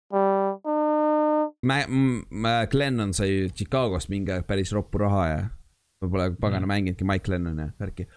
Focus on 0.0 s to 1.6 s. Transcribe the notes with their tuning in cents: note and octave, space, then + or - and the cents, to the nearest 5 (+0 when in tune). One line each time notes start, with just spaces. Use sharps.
G3 -5
D#4 -45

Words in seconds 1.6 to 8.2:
Glennon sai Chicagost mingi aeg päris roppu raha ja ma pole pagana mänginudki Mike Lennoni ja värki.